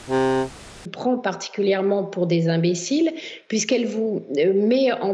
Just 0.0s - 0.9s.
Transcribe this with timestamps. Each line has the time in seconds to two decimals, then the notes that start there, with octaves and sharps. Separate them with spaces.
0.10 C3